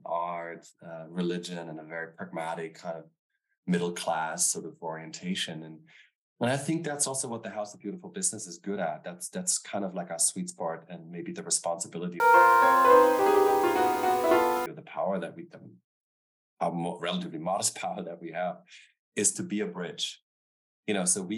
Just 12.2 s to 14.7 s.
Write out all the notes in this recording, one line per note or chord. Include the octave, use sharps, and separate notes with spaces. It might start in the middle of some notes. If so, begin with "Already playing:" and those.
Already playing: A#4 B4
F4 C5
C4 C#5
B4
D#4 C5
D#4 G4
G#4
G4
D#4 G4
F4
B3 F#4
B3 F#4
E4
F4 A4